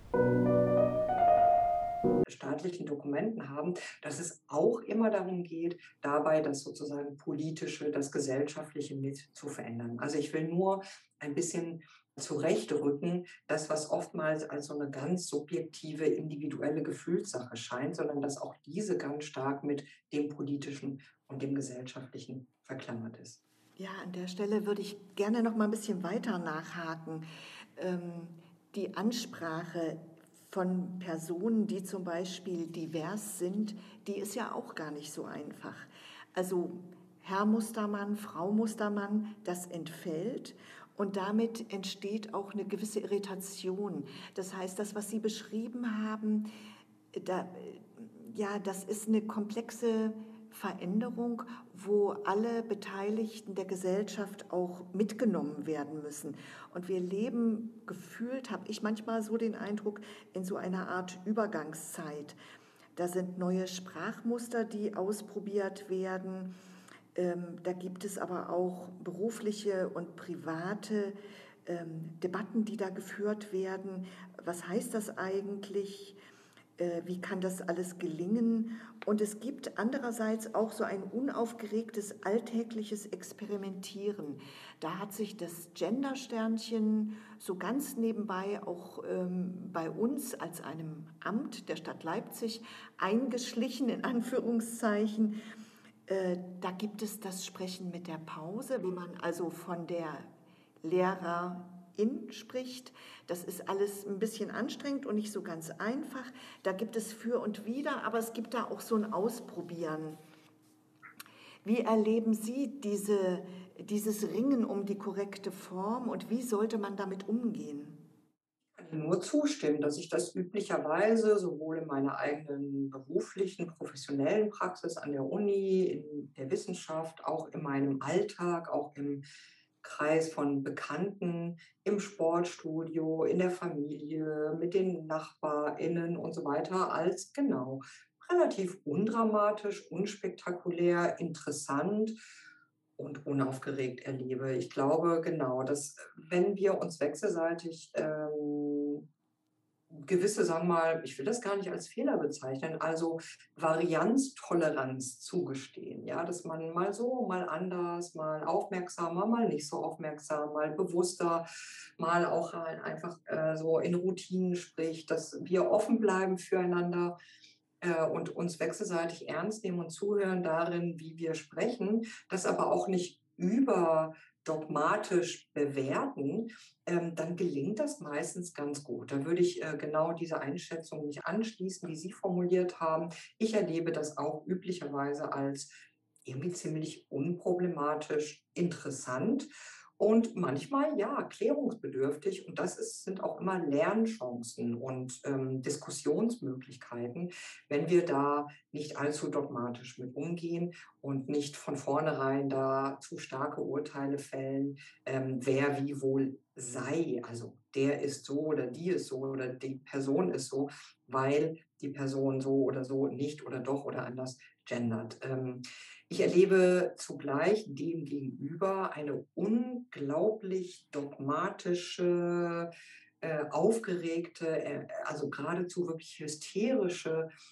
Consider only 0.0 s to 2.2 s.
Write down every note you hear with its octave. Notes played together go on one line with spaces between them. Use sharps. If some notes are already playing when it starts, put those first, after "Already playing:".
B2 F#3 D4 B4
D5
D5
D#5
F#5
F5
D#5
F5
D#3 F#3 B3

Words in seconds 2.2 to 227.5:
staatlichen Dokumenten haben, dass es auch immer darum geht, dabei das sozusagen politische, das gesellschaftliche mit zu verändern. Also ich will nur ein bisschen zurechtrücken, das, was oftmals als so eine ganz subjektive, individuelle Gefühlssache scheint, sondern dass auch diese ganz stark mit dem politischen und dem gesellschaftlichen verklammert ist. Ja, an der Stelle würde ich gerne noch mal ein bisschen weiter nachhaken. Ähm, die Ansprache von Personen, die zum Beispiel divers sind, die ist ja auch gar nicht so einfach. Also Herr Mustermann, Frau Mustermann, das entfällt und damit entsteht auch eine gewisse Irritation. Das heißt, das, was Sie beschrieben haben, da, ja, das ist eine komplexe Veränderung, wo alle Beteiligten der Gesellschaft auch mitgenommen werden müssen. Und wir leben gefühlt, habe ich manchmal so den Eindruck, in so einer Art Übergangszeit. Da sind neue Sprachmuster, die ausprobiert werden ähm, da gibt es aber auch berufliche und private ähm, Debatten, die da geführt werden. Was heißt das eigentlich? Äh, wie kann das alles gelingen? Und es gibt andererseits auch so ein unaufgeregtes alltägliches Experimentieren. Da hat sich das Gendersternchen so ganz nebenbei auch ähm, bei uns als einem Amt der Stadt Leipzig eingeschlichen, in Anführungszeichen. Äh, da gibt es das Sprechen mit der Pause, wie man also von der Lehrerin spricht. Das ist alles ein bisschen anstrengend und nicht so ganz einfach. Da gibt es für und wider, aber es gibt da auch so ein Ausprobieren. Wie erleben Sie diese, dieses Ringen um die korrekte Form und wie sollte man damit umgehen? kann nur zustimmen, dass ich das üblicherweise sowohl in meiner eigenen beruflichen, professionellen Praxis an der Uni, in der Wissenschaft, auch in meinem Alltag, auch im Kreis von Bekannten, im Sportstudio, in der Familie, mit den NachbarInnen und so weiter als genau relativ undramatisch, unspektakulär, interessant und unaufgeregt erlebe. Ich glaube genau, dass wenn wir uns wechselseitig ähm, gewisse, sagen wir mal, ich will das gar nicht als Fehler bezeichnen, also Varianztoleranz zugestehen. Ja, dass man mal so, mal anders, mal aufmerksamer, mal nicht so aufmerksam, mal bewusster, mal auch einfach äh, so in Routinen spricht, dass wir offen bleiben füreinander äh, und uns wechselseitig ernst nehmen und zuhören darin, wie wir sprechen, das aber auch nicht über dogmatisch bewerten, ähm, dann gelingt das meistens ganz gut. Da würde ich äh, genau diese Einschätzung nicht anschließen, die Sie formuliert haben. Ich erlebe das auch üblicherweise als irgendwie ziemlich unproblematisch interessant und manchmal ja klärungsbedürftig und das ist, sind auch immer Lernchancen und ähm, Diskussionsmöglichkeiten, wenn wir da nicht allzu dogmatisch mit umgehen und nicht von vornherein da zu starke Urteile fällen, ähm, wer wie wohl sei. Also der ist so oder die ist so oder die Person ist so, weil die Person so oder so nicht oder doch oder anders gendert. Ähm, ich erlebe zugleich dem gegenüber eine unglaublich dogmatische, äh, aufgeregte, äh, also geradezu wirklich hysterische